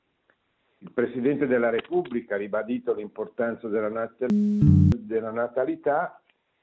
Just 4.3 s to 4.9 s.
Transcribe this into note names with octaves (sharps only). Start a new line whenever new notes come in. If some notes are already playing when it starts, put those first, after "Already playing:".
Already playing: G#3
D3
F#2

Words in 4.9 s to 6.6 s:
natalità,